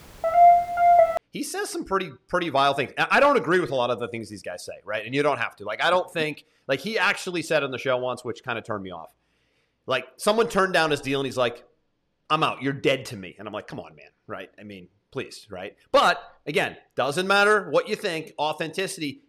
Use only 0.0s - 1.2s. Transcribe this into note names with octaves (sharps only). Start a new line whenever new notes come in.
E5
F5
F5
E5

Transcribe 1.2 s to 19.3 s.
He says some pretty pretty vile things. I don't agree with a lot of the things these guys say. Right? And you don't have to. Like I don't think. Like he actually said on the show once, which kind of turned me off. Like someone turned down his deal, and he's like, "I'm out. You're dead to me." And I'm like, "Come on, man. Right? I mean." Please, right? But again, doesn't matter what you think. Authenticity.